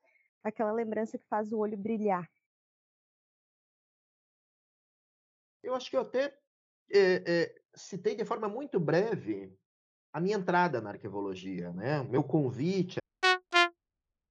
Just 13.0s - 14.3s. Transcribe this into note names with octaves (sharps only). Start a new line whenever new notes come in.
F#4
F4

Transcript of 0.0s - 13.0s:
aquela lembrança que faz o olho brilhar. Eu acho que eu até é, é, citei de forma muito breve a minha entrada na arquivologia, né? meu convite